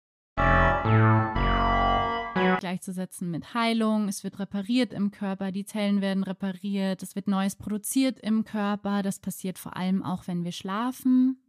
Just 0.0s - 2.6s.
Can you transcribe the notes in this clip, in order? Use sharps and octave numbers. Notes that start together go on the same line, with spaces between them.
F1 C#4 D5 E5
A2 A4
F#1 A#3 B5
F#3 B4 G#5 B5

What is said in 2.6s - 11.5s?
gleichzusetzen mit Heilung. Es wird repariert im Körper, die Zellen werden repariert, es wird Neues produziert im Körper. Das passiert vor allem auch, wenn wir schlafen,